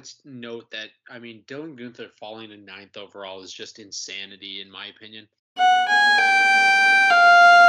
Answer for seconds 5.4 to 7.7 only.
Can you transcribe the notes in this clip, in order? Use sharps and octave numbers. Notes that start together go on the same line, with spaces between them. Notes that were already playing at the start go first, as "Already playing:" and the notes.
F#5
G#5
G5
F5